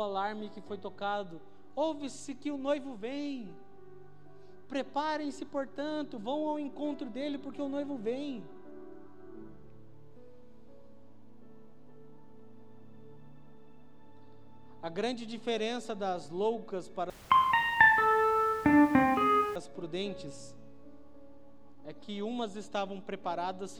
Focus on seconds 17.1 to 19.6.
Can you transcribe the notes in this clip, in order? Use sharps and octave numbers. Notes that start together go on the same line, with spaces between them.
C6
A#5
A5
A4
D4
C4
G#4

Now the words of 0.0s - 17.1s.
alarme que foi tocado. Ouve-se que o noivo vem. Preparem-se, portanto, vão ao encontro dele, porque o noivo vem. A grande diferença das loucas para